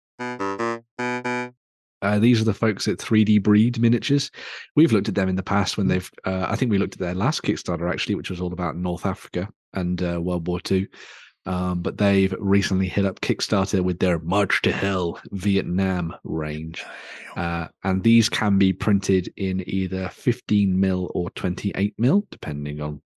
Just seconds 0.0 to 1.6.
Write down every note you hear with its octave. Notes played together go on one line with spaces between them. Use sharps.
B2
G2
A#2
B2
B2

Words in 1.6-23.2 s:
Uh, these are the folks at 3D Breed Miniatures. We've looked at them in the past when they've, uh, I think we looked at their last Kickstarter actually, which was all about North Africa and uh, World War II. Um, but they've recently hit up Kickstarter with their March to Hell Vietnam range. Uh, and these can be printed in either 15 mil or 28 mil, depending on